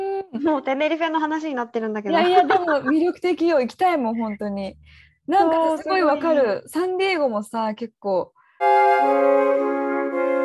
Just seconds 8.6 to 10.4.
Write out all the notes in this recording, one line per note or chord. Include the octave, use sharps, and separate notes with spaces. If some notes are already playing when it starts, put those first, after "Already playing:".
Already playing: G4 C5 F5 G#5
C#4 G#4 C5
C#4 F4 G#4
C#4 F4 C5